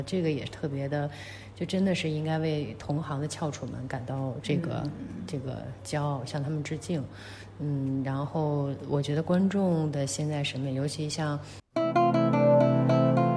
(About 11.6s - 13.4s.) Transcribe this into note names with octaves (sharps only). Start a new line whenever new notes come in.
C3 E3 A3 C4 E4
F4
E4
D4
E4
E4
F4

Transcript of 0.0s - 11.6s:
这个也特别的，就真的是应该为同行的翘楚们感到这个、这个骄傲，向他们致敬。嗯，然后我觉得观众的现在审美，尤其像